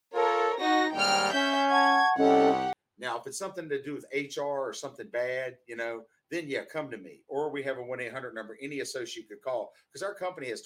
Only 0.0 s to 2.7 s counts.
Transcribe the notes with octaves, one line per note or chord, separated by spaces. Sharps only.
F4 A4 A#4 C#5
D#4 F#4 A#6
D#2 G#2 G3 G5 F6
C#4 E5 G6
F#5 A5 C#6 G#6
C2 C#4 G4 A4 D#5 F#5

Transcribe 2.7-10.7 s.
Now, if it's something to do with HR or something bad, you know, then yeah, come to me. Or we have a 1 800 number any associate could call because our company has